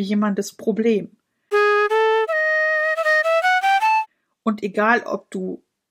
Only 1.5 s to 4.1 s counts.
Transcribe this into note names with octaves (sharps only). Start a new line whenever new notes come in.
G#4
A4
E5
D#5
E5
D#5
E5
F#5
G5
A5